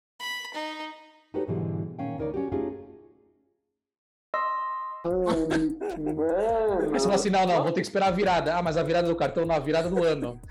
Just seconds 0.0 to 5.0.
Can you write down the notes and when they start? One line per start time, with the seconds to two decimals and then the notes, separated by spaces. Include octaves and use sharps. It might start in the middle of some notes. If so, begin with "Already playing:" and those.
0.20 B5
0.54 D#4
1.34 D#4 F#4 G4 A4 B4 C#5
1.47 G#2 B2 D3 E3 G3 G#3
1.99 A#2 D#3 C#4 F5 G5
2.18 D2 D#4 A#4 C#5 D5
2.34 C#4 F#4 G4
2.52 A3 C#4 D#4 F4 G4 G#4
4.34 D#5 C6 E6